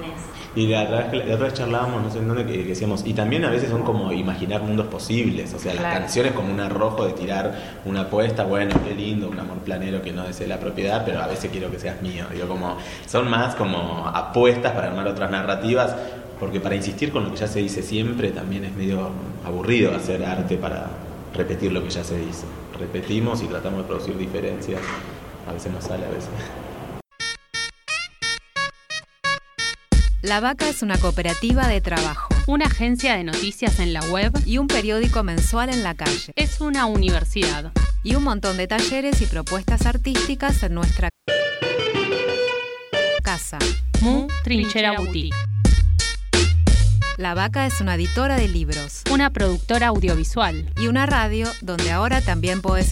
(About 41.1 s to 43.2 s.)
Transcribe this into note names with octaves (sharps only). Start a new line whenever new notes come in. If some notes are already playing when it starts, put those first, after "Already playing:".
D5
B4
A4
G4
B4
B4
D5